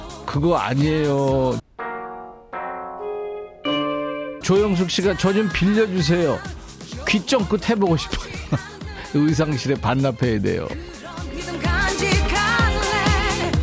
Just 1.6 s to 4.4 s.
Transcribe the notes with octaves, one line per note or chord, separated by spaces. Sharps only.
E3 F#3 A#3 A#4
F2 F#3 C4
G#4
D3 C5 D5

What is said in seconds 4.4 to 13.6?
조영숙 씨가 저 좀 빌려주세요. 귀쫑끝 해보고 싶어요. 의상실에 반납해야 돼요.